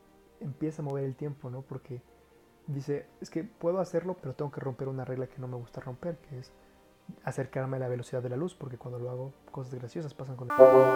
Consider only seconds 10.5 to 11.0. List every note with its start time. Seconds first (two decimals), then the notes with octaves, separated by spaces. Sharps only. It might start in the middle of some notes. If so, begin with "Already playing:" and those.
Already playing: D4
10.58 C3
10.73 C3